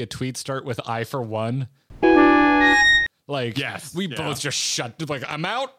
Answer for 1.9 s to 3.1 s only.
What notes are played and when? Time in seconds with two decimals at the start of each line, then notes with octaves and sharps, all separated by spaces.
2.03 E4 F#4 B4 G#5
2.14 D4
2.60 A#6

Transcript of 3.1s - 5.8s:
Like, Yes, we yeah. both just shut. Like, I'm out.